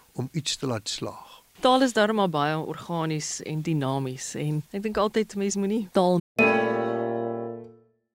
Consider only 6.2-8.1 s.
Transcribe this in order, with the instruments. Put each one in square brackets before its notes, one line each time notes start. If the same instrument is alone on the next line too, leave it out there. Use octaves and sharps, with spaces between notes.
[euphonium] A#2 [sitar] G3 C#4 [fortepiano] A3 [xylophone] D#7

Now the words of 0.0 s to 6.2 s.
om iets te laat slaag. Taal is darem maar baie organies en dinamies en ek dink altyd mense moenie taal